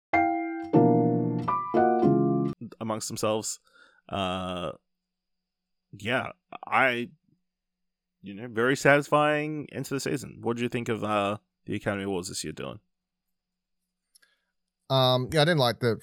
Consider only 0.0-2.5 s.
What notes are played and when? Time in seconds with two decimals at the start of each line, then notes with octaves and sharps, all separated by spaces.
0.13 E4 F5 G5 C7
0.73 B2 E3 F3 A#3 D4 A#4
1.48 B5 D6
1.74 A#3 F4 F#4 D#5 F#5
2.02 C#3 E3 G#3 F4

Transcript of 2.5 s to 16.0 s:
amongst themselves. Uh, yeah, I, you know, very satisfying end to the season. What do you think of uh, the Academy Awards this year, Dylan? Um, yeah, I didn't like the.